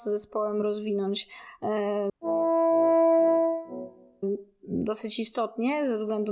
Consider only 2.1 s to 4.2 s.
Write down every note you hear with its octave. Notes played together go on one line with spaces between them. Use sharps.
A2 E3 A3 E4
A1 A2 E3
F#2 E3 A3
B1 A2 F#3 B3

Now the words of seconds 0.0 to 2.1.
z zespołem rozwinąć e,